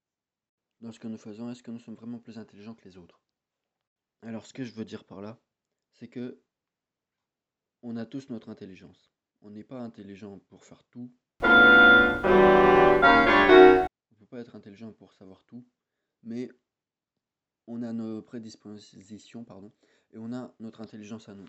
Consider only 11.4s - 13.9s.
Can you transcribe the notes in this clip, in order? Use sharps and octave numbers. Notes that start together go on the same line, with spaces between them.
A2 D3 B3 C#4 F4 F5
B2 D3 E3 F#3 G3
D#2 D#3 C#4 F5
G3 A3 D4 F4 C#5
D#3 C#4 E4 F#4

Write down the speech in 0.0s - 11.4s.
dans ce que nous faisons? Est-ce que nous sommes vraiment plus intelligents que les autres? Alors ce que je veux dire par là, c'est que on a tous notre intelligence. On n'est pas intelligent pour faire tout,